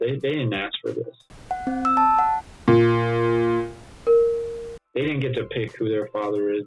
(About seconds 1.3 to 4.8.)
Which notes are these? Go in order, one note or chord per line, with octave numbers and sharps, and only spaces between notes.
F#5
C4
E6
A5
F#5
A#2
A#4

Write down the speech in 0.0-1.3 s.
They, they didn't ask for this.